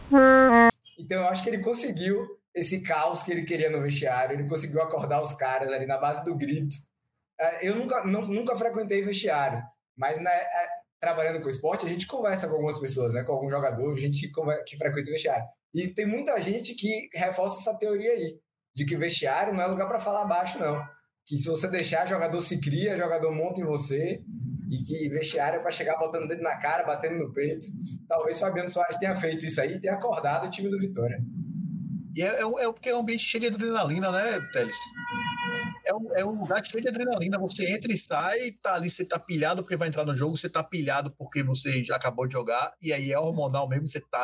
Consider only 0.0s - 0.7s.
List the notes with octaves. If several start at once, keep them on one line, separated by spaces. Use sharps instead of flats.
C#4
C4
A#3